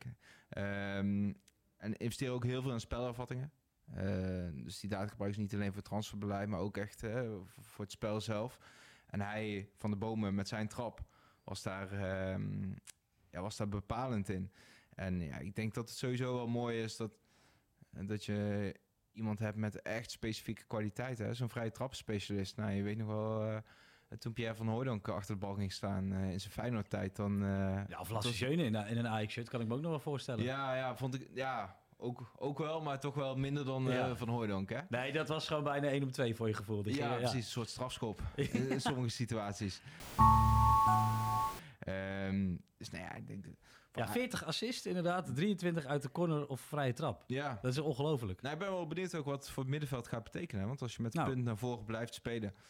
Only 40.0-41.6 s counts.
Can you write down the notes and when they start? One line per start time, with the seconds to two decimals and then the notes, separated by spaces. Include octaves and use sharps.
40.19 C#2 A2 A5 A#5 C#6
40.87 A2 F#5